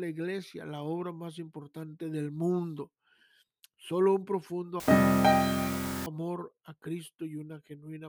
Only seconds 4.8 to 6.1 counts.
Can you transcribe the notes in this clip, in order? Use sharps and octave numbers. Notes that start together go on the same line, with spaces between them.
F2 C3 G3 D#5
D#5 G5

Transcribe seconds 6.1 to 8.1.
amor a Cristo y una genuina